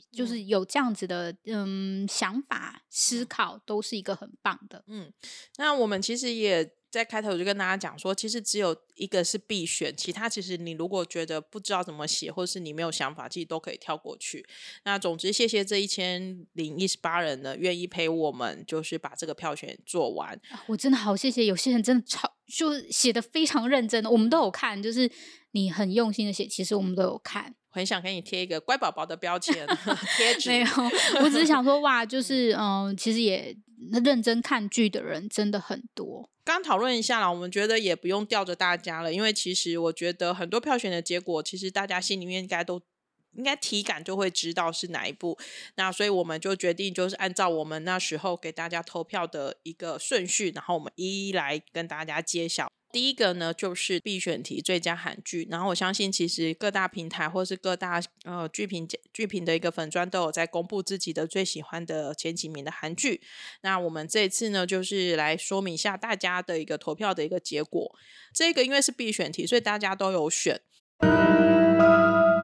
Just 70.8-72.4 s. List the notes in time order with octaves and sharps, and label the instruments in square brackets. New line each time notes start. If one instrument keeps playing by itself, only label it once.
[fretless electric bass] G#2 F#3 G3 [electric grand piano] D#4 A#4 F#6 [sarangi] E4
[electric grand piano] E5 D#6 F6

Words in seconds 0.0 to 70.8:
就是有这样子的嗯想法思考，都是一个很棒的。嗯，那我们其实也。在开头我就跟大家讲说，其实只有一个是必选，其他其实你如果觉得不知道怎么写，或是你没有想法，其实都可以跳过去。那总之，谢谢这一千零一十八人呢，愿意陪我们，就是把这个票选做完。我真的好谢谢，有些人真的超就写的非常认真的，我们都有看，就是你很用心的写，其实我们都有看。很想给你贴一个乖宝宝的标签贴纸，没有，我只是想说哇，就是嗯、呃，其实也认真看剧的人真的很多。刚讨论一下啦，我们觉得也不用吊着大家了，因为其实我觉得很多票选的结果，其实大家心里面应该都应该体感就会知道是哪一部。那所以我们就决定就是按照我们那时候给大家投票的一个顺序，然后我们一一来跟大家揭晓。第一个呢，就是必选题最佳韩剧，然后我相信其实各大平台或是各大呃剧评剧评的一个粉专都有在公布自己的最喜欢的前几名的韩剧。那我们这次呢，就是来说明一下大家的一个投票的一个结果。这个因为是必选题，所以大家都有选。